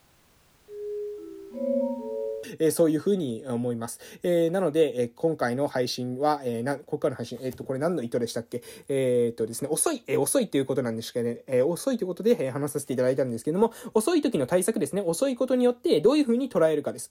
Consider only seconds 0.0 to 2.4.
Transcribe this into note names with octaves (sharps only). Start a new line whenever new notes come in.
G#4
E4 G4
A#3 B3 C5 C#5
A#5
A4 C#5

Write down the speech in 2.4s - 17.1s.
えー、そういうふうに思います。えー、なので、えー、今回の配信は、えー、な、ここからの配信、えっ、と、これ何の意図でしたっけ？えっ、とですね、遅い、えー、遅いっていうことなんですけどね、えー、遅いということで、えー、話させていただいたんですけども、遅い時の対策ですね、遅いことによってどういうふうに捉えるかです。